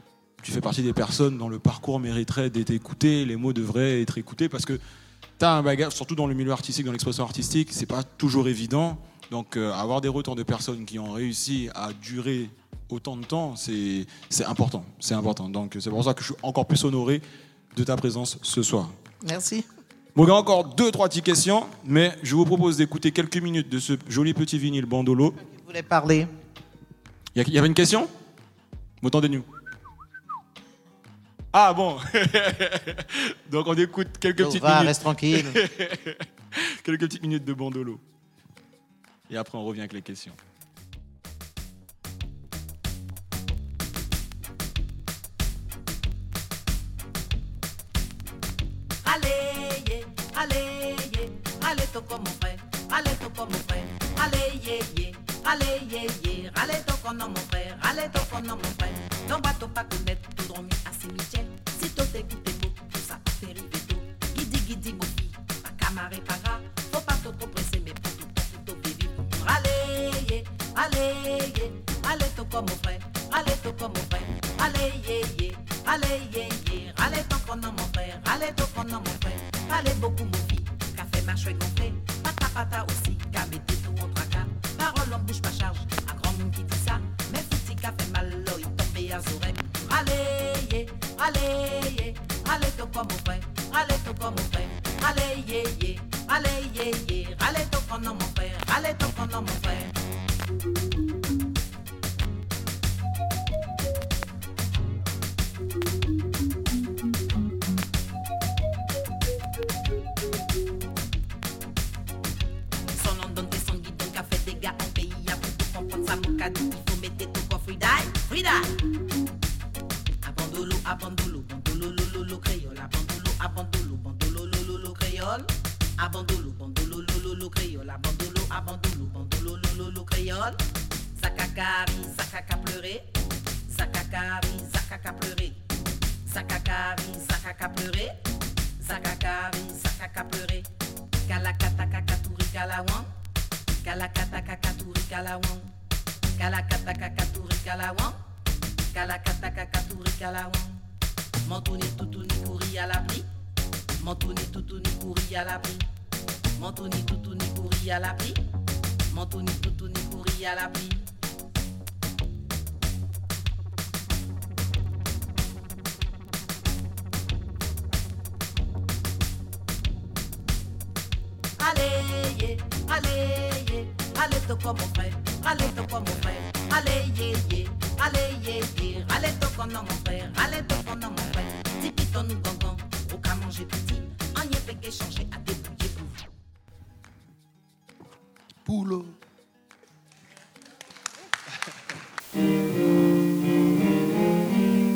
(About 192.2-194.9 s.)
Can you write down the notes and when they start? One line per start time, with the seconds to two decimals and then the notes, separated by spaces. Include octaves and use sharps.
192.34 D#3 G3
192.69 D3 F3
193.41 D3 F3
193.76 D#3 G3
194.11 F3 G#3
194.47 G3 A#3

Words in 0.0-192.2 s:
tu fais partie des personnes dont le parcours mériterait d'être écouté, les mots devraient être écoutés parce que tu as un bagage, surtout dans le milieu artistique, dans l'expression artistique, c'est pas toujours évident. Donc euh, avoir des retours de personnes qui ont réussi à durer autant de temps, c'est important. C'est important. Donc c'est pour ça que je suis encore plus honoré de ta présence ce soir. Merci. Bon, il y a encore deux, trois petites questions, mais je vous propose d'écouter quelques minutes de ce joli petit vinyle Bandolo. Vous voulez parler Il y, avait une question? Vous Entendez-nous Ah bon Donc on écoute quelques petites va, minutes. reste tranquille. quelques petites minutes de Bandolo. Et après on revient avec les questions. Tout comme mon frère, allez, tout comme mon frère, allez, yeah, yeah, allez, yeah, allez, tout comme mon frère, allez, tout comme mon frère, non, bateau pas connaître, tout dormi à cimetière, si tout écoute tout, tout ça, rivé tout, guidi, guidi, mon fille, pas camaré, pas grave, faut pas trop trop presser, mais pour tout, pour tout, vivre, allez, yeah, allez, allez, tout comme mon frère, allez, tout comme mon frère, allez, yeah, yeah, allez, yeah, allez, tout comme mon frère, allez, tout comme mon frère, allez, beaucoup, mon fille, café, marché, gonflé, pata, pata aussi, qu'a mettez tout en tracas, parole en bouche, pas charge, un grand monde qui dit ça, mais fouti, café, mal, l'œil, tombé à oreilles, allez, yeah, allez, yeah, allez, tout comme mon frère, allez, tout comme mon frère, allez, yeah, yeah, allez, yeah, yeah, allez, tout comme mon frère, allez, tout comme mon frère. Zakakari zakaka pleurer Zakakari zakaka pleurer Zakakari zakaka pleurer Zakakari zakaka pleurer Kalakata kakaturi kalawan Kalakata kakaturi kalawan Kalakata kakaturi kalawan Kalakata kakaturi kalawan Mantouni toutouni couri à l'abri. Mantouni toutouni couri à l'abri. Mantouni toutouni couri à l'abri. Mantouni toutouni couri à l'abri allez, yeah, allez, tout comme mon frère, allez, tout comme mon frère, allez, yeah, yeah, allez, yeah, yeah, allez, tout comme mon frère, allez, tout comme mon frère, tipiton nous gongon, au cas manger petit, en y fait que changer à débrouiller pour vous. Poulot.